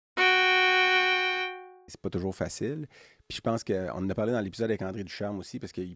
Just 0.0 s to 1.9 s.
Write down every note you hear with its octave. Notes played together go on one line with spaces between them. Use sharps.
F#4 G5